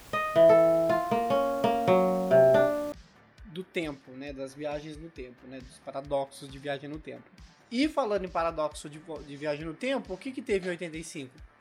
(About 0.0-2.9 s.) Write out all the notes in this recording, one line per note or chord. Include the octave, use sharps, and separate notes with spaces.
D#5
E3
A4
F4
A#3
C#4
A#3
F#3
C3
D4